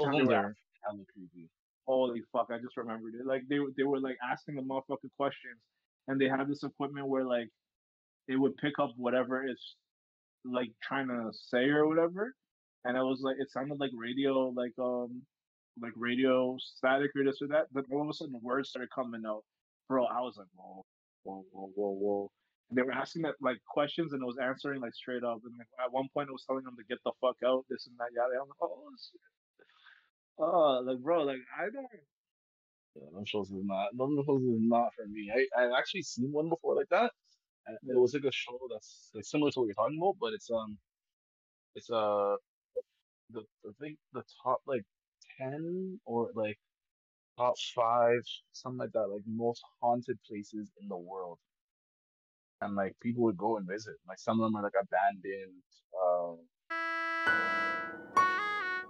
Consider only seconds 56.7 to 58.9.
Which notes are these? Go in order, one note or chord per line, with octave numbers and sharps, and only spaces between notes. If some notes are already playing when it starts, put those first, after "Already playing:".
Already playing: E4
F#6
F#4 C#6
G#4
F#4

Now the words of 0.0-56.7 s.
time they were hella creepy holy fuck, I just remembered it. Like they they were like asking the motherfucking questions, and they had this equipment where like they would pick up whatever it's like trying to say or whatever, and it was like it sounded like radio, like um, like radio static or this or that. But all of a sudden, words started coming out, bro. I was like, whoa, whoa, whoa, whoa, whoa. And they were asking that like questions, and it was answering like straight up. And like, at one point, it was telling them to get the fuck out, this and that, yada. I'm like, oh shit. Oh, like bro, like I don't. Yeah, those shows is not. Those shows is not for me. I I've actually seen one before like that, and it was like a show that's like similar to what you're talking about, but it's um, it's uh, the I think the top like ten or like top five, something like that, like most haunted places in the world. And like people would go and visit. Like some of them are like abandoned uh,